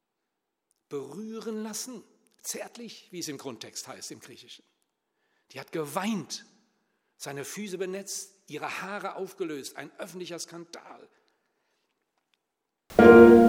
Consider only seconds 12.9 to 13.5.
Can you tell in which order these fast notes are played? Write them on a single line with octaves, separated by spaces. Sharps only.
A#3 F4 A#4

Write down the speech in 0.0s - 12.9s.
berühren lassen. Zärtlich, wie es im Grundtext heißt im Griechischen. Die hat geweint, seine Füße benetzt, ihre Haare aufgelöst, ein öffentlicher Skandal.